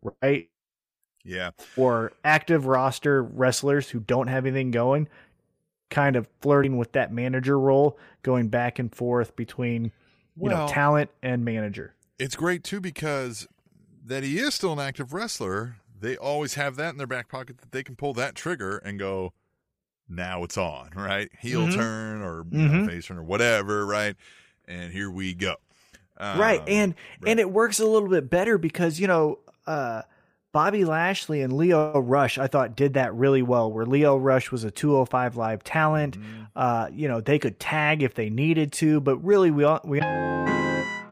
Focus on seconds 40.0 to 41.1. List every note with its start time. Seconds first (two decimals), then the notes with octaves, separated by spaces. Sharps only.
40.01 F2 D#3 C5 G#5
40.46 B2 F3 G#3 B5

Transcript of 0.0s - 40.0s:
right? Yeah. Or active roster wrestlers who don't have anything going, kind of flirting with that manager role, going back and forth between, you Well- know, talent and manager. It's great too because that he is still an active wrestler. They always have that in their back pocket that they can pull that trigger and go, now it's on, right? Heel Mhm. turn or you know, face turn or whatever, right? And here we go. right Um, and right. and it works a little bit better because you know uh Bobby Lashley and Lio Rush, I thought did that really well. Where Lio Rush was a 205 live talent, Mm-hmm. uh, you know they could tag if they needed to, but really we all, we